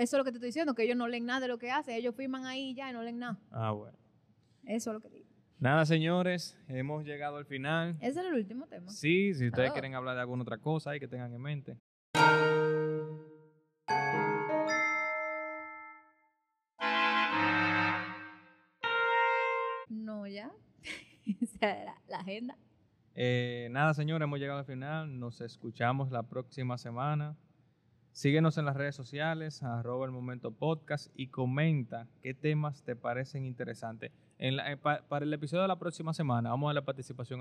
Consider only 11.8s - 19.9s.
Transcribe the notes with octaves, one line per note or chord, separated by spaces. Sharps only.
D#3 D#4 A#4 A#5
C#3 F#5 A5 G#6 C#7
D#3 G#3
D#4
E6 A6 C7
A3 C#4 D4 E4 B4 C6
G#2 F3 F#3 D#4 C5
A#4 C5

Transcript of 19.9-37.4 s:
No, ya. Esa era la agenda. Eh, nada, señores, hemos llegado al final. Nos escuchamos la próxima semana. Síguenos en las redes sociales, arroba el momento podcast y comenta qué temas te parecen interesantes. En la- eh, pa- para el episodio de la próxima semana vamos a la participación